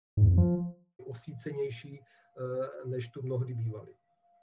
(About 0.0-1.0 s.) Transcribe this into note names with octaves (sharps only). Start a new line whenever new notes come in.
G#2
E2
F2
F3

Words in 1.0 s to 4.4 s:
osvícenější, eh, než tu mnohdy bývali.